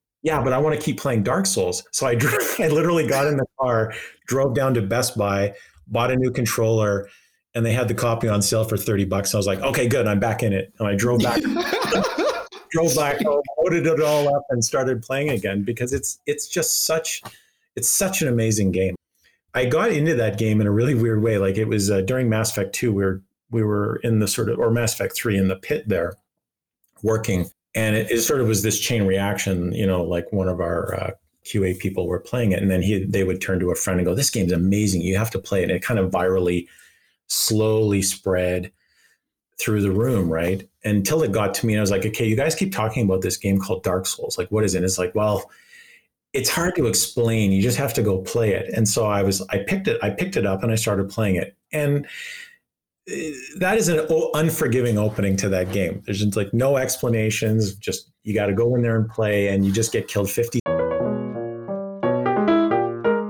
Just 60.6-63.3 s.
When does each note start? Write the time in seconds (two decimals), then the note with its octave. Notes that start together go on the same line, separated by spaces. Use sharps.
60.66 E2 C#5
60.79 B4
60.91 C#5
61.00 B2
61.05 G#3
61.34 A#2
61.68 G3
62.03 B2 C#5
62.26 G4
62.36 G#3
62.48 E4
62.70 A#2 G4
63.04 G#3 A#4